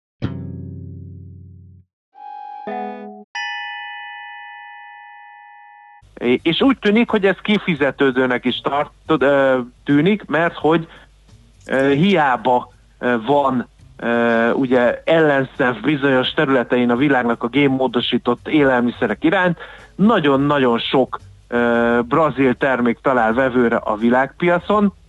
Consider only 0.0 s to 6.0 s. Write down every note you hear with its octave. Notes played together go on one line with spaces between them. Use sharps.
F#2 C3 E3 F#3
G5 G#5
G#3 B3 G#4 E5 F#5
G#5 A#5 A6 B6 D#7 F#7